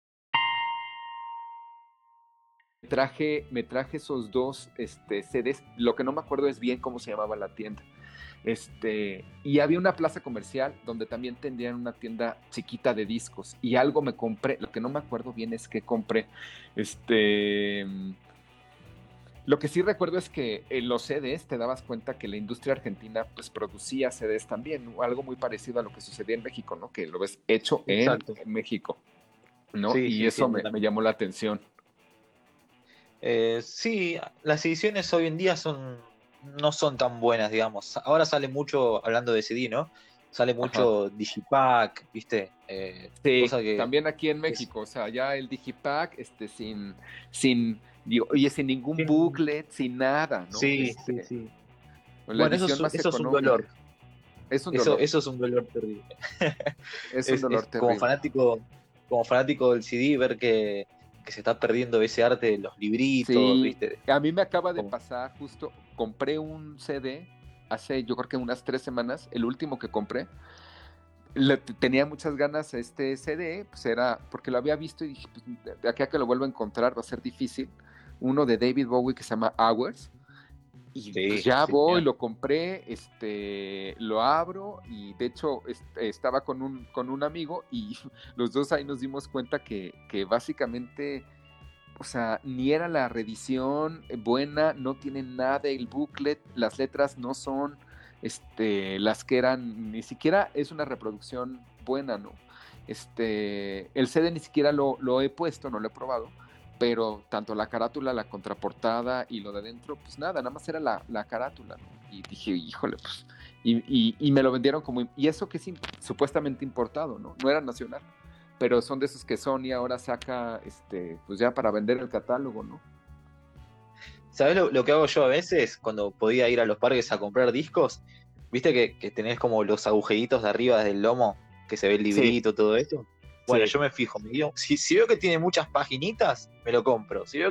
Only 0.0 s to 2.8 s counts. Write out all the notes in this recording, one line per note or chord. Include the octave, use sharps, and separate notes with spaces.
A#5 C6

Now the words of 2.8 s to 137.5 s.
traje, me traje esos dos este, CDs. Lo que no me acuerdo es bien cómo se llamaba la tienda. Este, y había una plaza comercial donde también tendrían una tienda chiquita de discos. Y algo me compré. Lo que no me acuerdo bien es que compré. Este. Lo que sí recuerdo es que en los CDs te dabas cuenta que la industria argentina pues producía CDs también, ¿no? algo muy parecido a lo que sucedía en México, ¿no? Que lo ves hecho en, México, ¿no? Sí, y sí, eso sí, me, llamó la atención. Eh, sí, las ediciones hoy en día son no son tan buenas, digamos. Ahora sale mucho, hablando de CD, ¿no? Sale mucho Digipack, ¿viste? Eh, Sí, cosa que- también aquí en México, o sea, ya el Digipack, este, sin, sin, digo, oye, sin ningún Sin- booklet, sin nada, ¿no? sí, Este, sí, sí. la Bueno, eso es, más eso es un dolor. Es un Eso, dolor, eso es un dolor terrible. es un dolor es terrible. como fanático, como fanático del CD, ver que, que se está perdiendo ese arte de los libritos, Sí. ¿viste? A mí me acaba de ¿Cómo? pasar justo, compré un CD hace yo creo que unas tres semanas, el último que compré. Le- tenía muchas ganas a este CD, pues era, porque lo había visto y dije, pues de aquí a que lo vuelva a encontrar va a ser difícil. Uno de David Bowie que se llama Hours. Y Sí, pues ya sí, voy, ya. lo compré, este, lo abro y de hecho este, estaba con un, con un amigo y los dos ahí nos dimos cuenta que, que básicamente o sea, ni era la reedición buena, no tiene nada el booklet, las letras no son este, las que eran, ni siquiera es una reproducción buena, ¿no? Este, el CD ni siquiera lo, lo he puesto, no lo he probado, pero tanto la carátula, la contraportada y lo de adentro, pues nada, nada más era la, la carátula, ¿no? Y dije, híjole, pues, y, y- y me lo vendieron como, y eso que es supuestamente importado, ¿no? No era nacional pero son de esos que Sony ahora saca, este, pues ya para vender el catálogo, ¿no? ¿Sabes lo, lo que hago yo a veces cuando podía ir a los parques a comprar discos? ¿Viste que, que tenés como los agujeritos de arriba del lomo, que se ve el librito, todo esto? Bueno, Sí. yo me fijo, me digo, si, si veo que tiene muchas paginitas, me lo compro. Si veo